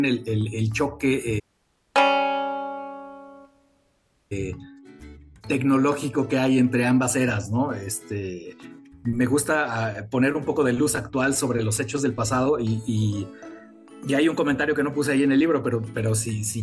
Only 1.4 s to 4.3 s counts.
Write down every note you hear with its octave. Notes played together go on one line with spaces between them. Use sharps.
G3 C#4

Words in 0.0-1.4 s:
el, el- choque